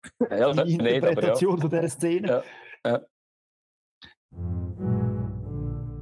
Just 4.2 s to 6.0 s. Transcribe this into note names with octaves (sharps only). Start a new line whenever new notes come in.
F2 G#2
B1 G2 A#2 E3 F#3 G#3
A#1 D3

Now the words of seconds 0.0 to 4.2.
Ja, die nicht, aber ja. Interpretation von dieser Szene. Ja.